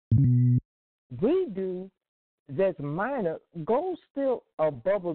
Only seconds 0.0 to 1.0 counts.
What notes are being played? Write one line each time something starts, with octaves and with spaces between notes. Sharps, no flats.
A2
C#3
B2